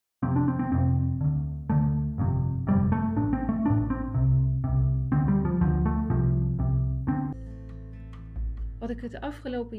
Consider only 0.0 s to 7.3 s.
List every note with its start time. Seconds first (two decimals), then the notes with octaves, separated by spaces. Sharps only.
0.23 F1 F2 C3 C4
0.36 D4
0.48 C4
0.59 C4
0.71 F1 F2 C3 C4
1.21 D2 D3
1.70 D2 D3 A3
2.18 G1 F2 C3
2.67 G1 F2 C3 G3
2.92 A3
3.16 A1 A2 D4
3.33 C4
3.49 A3
3.66 A1 A2 D4
3.90 C4
4.14 C2 C3
4.64 C2 C3
5.12 D2 D3 C4
5.28 G3
5.45 F3
5.61 D2 D3 F3
5.86 A3
6.10 C2 C3 F3
6.59 C2 C3
7.07 D3 C4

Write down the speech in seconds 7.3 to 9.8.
Wat ik het afgelopen